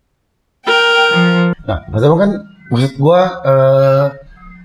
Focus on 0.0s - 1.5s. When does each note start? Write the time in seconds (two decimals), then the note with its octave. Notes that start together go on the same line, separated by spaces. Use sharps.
0.67 A#4 G5
1.13 F3